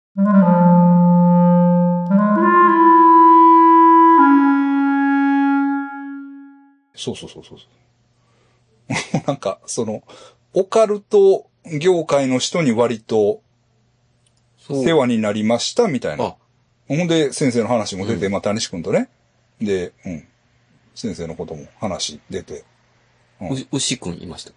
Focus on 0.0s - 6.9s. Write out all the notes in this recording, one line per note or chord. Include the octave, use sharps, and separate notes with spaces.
G3
G#3
G3
F3
G3
G#3
E4
F4
E4
C#4